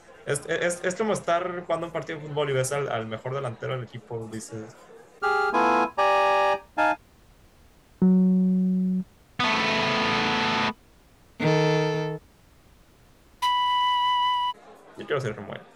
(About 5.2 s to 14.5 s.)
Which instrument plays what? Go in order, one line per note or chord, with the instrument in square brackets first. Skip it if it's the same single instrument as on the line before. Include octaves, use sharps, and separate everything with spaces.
[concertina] G4 G#4 F6
A3 B3 E4 F4 G#5
G4 D5 G#5 A#5
D#4 F5 G#5 A5
[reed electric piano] F#3
[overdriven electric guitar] A3 B3
[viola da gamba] D#3 A4
[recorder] B5